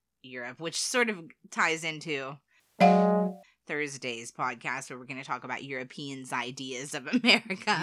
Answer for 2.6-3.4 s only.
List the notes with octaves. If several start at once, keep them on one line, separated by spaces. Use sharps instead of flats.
F#3 G#3 D5 F5 F#5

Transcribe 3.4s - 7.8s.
Thursday's podcast where we're going to talk about Europeans' ideas of America.